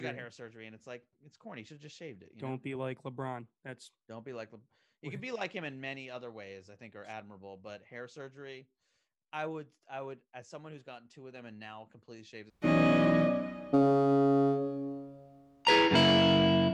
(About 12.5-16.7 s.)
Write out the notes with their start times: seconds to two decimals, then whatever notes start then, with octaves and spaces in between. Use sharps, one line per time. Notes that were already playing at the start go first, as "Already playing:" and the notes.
12.64 B1 E3 C#4 D5 D#5
13.73 C#3
15.67 E4 G#4 B4 A#5
15.91 F#2 C#3 A#3 E4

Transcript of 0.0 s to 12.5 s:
got hair surgery, and it's like it's corny. Should just shaved it. You? Don't be like LeBron. That's Don't be like Le- you can be like him in many other ways. I think are admirable, but hair surgery, I would, I would, as someone who's gotten two of them and now completely shaves